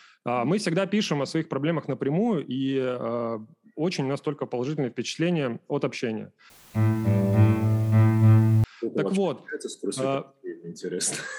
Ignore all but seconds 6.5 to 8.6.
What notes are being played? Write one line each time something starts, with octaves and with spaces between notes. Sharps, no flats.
A2
G2
A2
A2
A2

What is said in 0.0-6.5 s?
А, мы всегда пишем о своих проблемах напрямую, и э, очень у нас только положительное впечатление от общения.